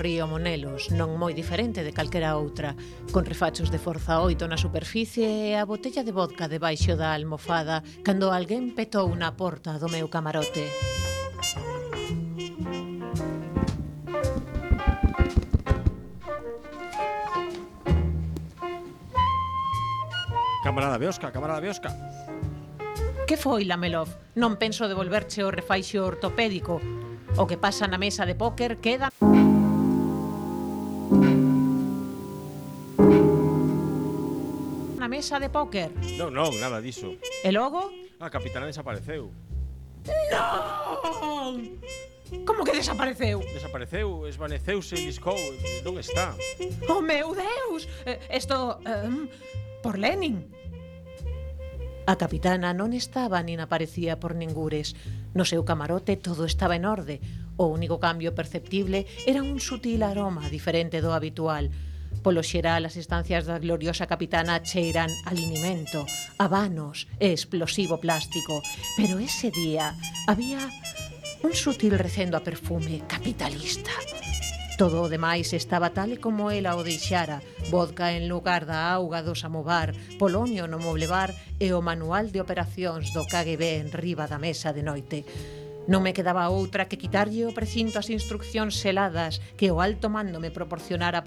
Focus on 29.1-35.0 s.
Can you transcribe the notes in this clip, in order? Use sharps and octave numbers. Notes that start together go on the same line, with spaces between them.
F2 D#3 G#3
D3 G3 C4
F2 D#3 G3 D4 G#4